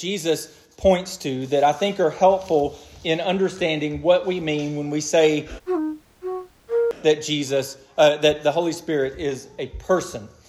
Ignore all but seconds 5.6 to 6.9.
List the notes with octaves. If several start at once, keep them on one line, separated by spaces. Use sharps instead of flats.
F#4
D#4
F#4
A#4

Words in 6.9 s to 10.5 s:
that Jesus, uh, that the Holy Spirit is a person.